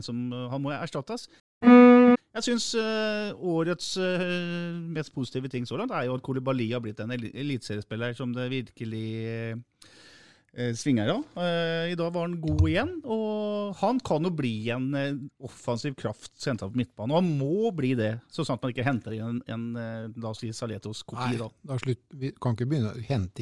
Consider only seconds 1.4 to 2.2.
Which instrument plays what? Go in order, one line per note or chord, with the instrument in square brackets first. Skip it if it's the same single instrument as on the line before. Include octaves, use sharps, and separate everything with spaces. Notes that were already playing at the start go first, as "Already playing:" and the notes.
[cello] B3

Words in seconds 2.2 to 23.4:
Jeg syns eh, årets eh, mest positive ting så langt er jo at Kolibali har blitt en eliteseriespiller som det virkelig Eh, svinger av. Eh, I dag var han god igjen, og han kan jo bli en eh, offensiv kraft sentralt på midtbanen. Og han må bli det, så sant man ikke henter inn en, en la oss si Saletos-kopi. da. da slutt, vi kan ikke begynne å hente